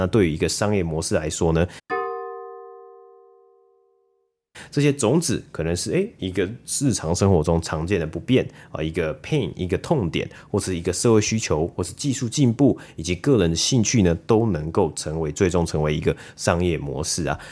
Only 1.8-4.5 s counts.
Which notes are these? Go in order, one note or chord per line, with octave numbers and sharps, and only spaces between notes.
G4 A#4 F#5 C6 D#6 A6